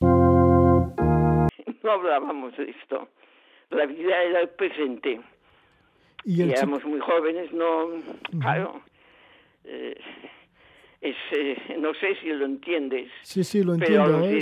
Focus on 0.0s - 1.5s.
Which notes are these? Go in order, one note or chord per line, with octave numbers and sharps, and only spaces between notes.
F2 C3 F3 C4 F4
D#2 D#3 A#3 F4 G#4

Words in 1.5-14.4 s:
no hablábamos de esto. La vida era el presente. Y el éramos muy jóvenes, no, claro. eh, es, eh, no sé si lo entiendes. sí, sí, lo Pero a entiendo, los ¿eh?